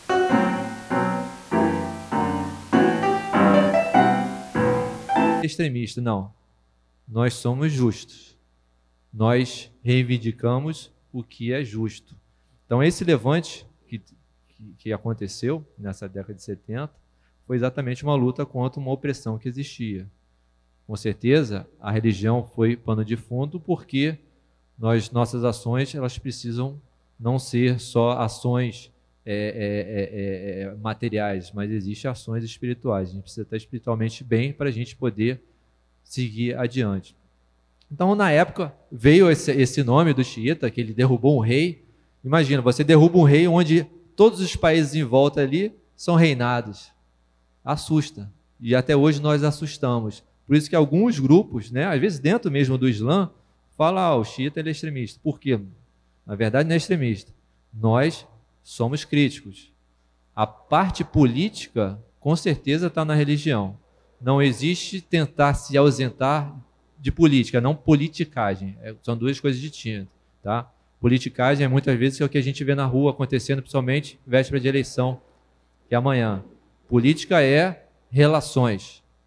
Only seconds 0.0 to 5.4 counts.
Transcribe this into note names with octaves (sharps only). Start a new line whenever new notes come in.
F#4
A2 F#3 C4
B2 F#3 C4
F#2 E3 A3 E4 G4
F#2 D3 A3
A2 E3 A3 F#4
G4
A1 G2 E3 G3 C4
D5
E5
B2 G3 C4 E4 F#5
B1 A2 E3 B3
G5
E3 A3 C4 E4 A5